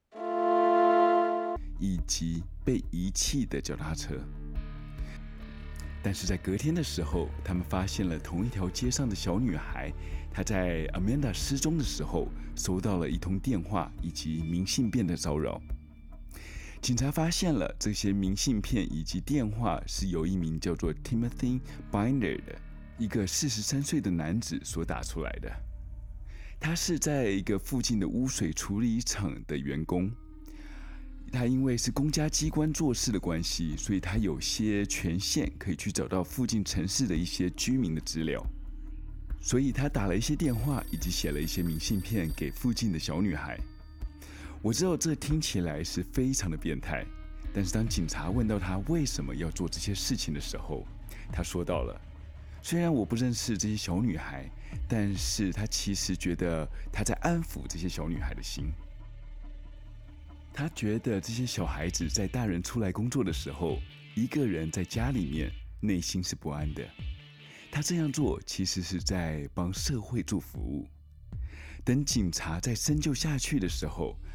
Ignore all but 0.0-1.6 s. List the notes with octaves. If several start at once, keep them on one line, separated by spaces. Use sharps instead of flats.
A3 F4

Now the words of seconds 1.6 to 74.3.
以及被遗弃的脚踏车。但是在隔天的时候，他们发现了同一条街上的小女孩，她在 Amanda 失踪的时候收到了一通电话以及明信片的骚扰。警察发现了这些明信片以及电话是由一名叫做 Timothy Binder 的 一个四十三岁的男子所打出来的。他是在一个附近的污水处理厂的员工。他因为是公家机关做事的关系，所以他有些权限可以去找到附近城市的一些居民的资料，所以他打了一些电话，以及写了一些明信片给附近的小女孩。我知道这听起来是非常的变态，但是当警察问到他为什么要做这些事情的时候，他说到了：虽然我不认识这些小女孩，但是他其实觉得他在安抚这些小女孩的心。他觉得这些小孩子在大人出来工作的时候，一个人在家里面，内心是不安的。他这样做其实是在帮社会做服务。等警察在深究下去的时候，